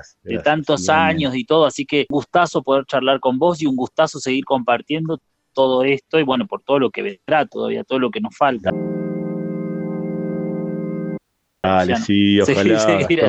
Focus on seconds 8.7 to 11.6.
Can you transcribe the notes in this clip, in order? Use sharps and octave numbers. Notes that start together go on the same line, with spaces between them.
E3 F#3 A3 D#4 G4 C5